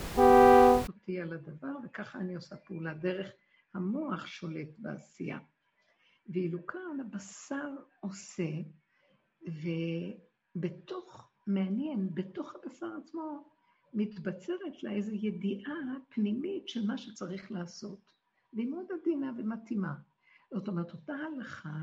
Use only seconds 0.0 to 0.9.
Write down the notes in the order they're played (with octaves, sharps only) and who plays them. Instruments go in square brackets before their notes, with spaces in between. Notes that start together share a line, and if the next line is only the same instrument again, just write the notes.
[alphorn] B3 [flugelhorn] G4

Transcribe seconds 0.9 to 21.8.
אותי על הדבר, וככה אני עושה פעולה. דרך המוח שולט בעשייה. ואילו כאן הבשר עושה, ובתוך, מעניין, בתוך הבשר עצמו מתבצרת לה איזו ידיעה פנימית של מה שצריך לעשות. והיא מאוד עדינה ומתאימה. זאת אומרת, אותה הלכה,